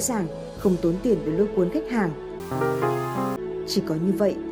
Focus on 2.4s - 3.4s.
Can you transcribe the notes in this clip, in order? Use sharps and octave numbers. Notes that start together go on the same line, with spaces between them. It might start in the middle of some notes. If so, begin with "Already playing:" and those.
Already playing: F2 G4
C3 D#3
G4 A#4
C3 F4 G#4
G3 C4